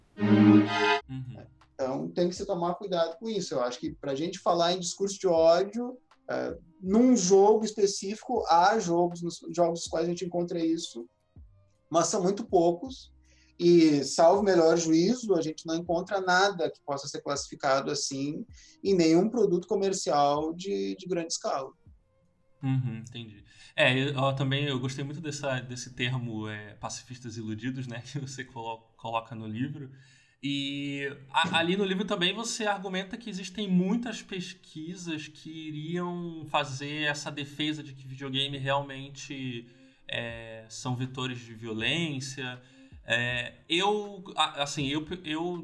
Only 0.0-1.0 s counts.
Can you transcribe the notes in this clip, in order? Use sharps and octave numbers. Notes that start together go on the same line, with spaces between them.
A2 G3 G#3 D#4
G#4 F5 A5 B5 D#6 G6